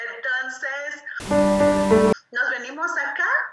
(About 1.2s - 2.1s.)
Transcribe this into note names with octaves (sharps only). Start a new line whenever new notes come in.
G3 D4
D4
A3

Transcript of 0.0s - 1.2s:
Entonces